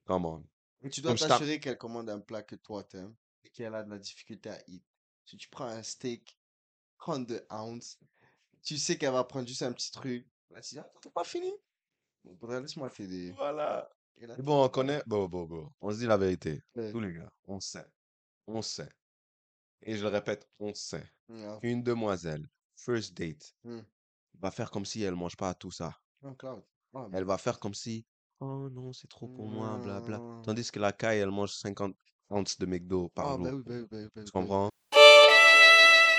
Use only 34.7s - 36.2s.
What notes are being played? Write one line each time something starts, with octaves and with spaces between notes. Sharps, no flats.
A4 D5
E5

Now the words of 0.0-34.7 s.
Come on. Et tu dois t'assurer qu'elle commande un plat que toi t'aimes et qu'elle a de la difficulté à eat. Si tu prends un steak, 32 ounces, tu sais qu'elle va prendre juste un petit truc. Là, tu dis, attends, t'as pas fini? Bon, laisse-moi t'aider. Voilà. Et là, Et bon, on connaît. Bon, bon, bon. On se dit la vérité. Ouais. Tous les gars, on sait. On sait. Et je le répète, on sait. Non, Une demoiselle, first date, Hmm. va faire comme si elle mange pas tout ça. Cloud. Ah, mais- Elle va faire comme si, oh non, c'est trop pour moi, blabla. Hmm. Tandis que la caille, elle mange 50 ounces de McDo par Ah, jour. bah oui, bah oui, bah oui, bah oui, Tu bah oui, comprends?